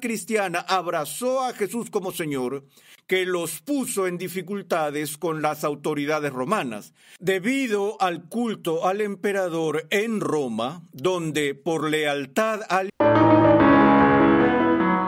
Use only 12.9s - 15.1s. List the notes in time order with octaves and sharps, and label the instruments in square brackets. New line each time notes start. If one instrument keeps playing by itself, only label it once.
[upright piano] A2 [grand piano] D4
[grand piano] D#4
[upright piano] E3
[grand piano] D#4
[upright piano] E3 [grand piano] D4
[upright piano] C#2 [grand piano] C#4
[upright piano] G#3
C#2
E4
B3
E4
F#3